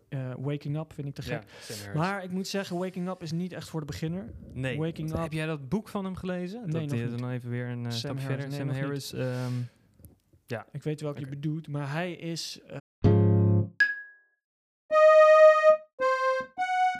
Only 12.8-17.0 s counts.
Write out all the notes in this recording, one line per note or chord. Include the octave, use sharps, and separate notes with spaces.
G#2 C#3 F3
G#6
D#5
C5
F#5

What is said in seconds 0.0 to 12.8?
eh, waking up vind ik te gek. Maar ik moet zeggen, waking up is niet echt voor de beginner. nee. Waking Heb Up- jij dat boek van hem gelezen? Nee, dat nog niet. dan even weer een Harris, verder. nee, Sam. Harris, ehm, Ik weet welke je bedoelt, maar hij is.